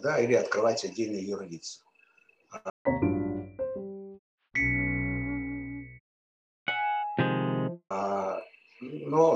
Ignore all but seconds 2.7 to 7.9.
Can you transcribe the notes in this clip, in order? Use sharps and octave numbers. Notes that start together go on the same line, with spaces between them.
D#2 C3 C#5 A#5 B6
A1 G2 F#3 D4 F4 D7
C5
G3
B1 C#4 B6 C#7
E5 F#5 G#5
C3 D#3 F3 G#3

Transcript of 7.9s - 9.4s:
Но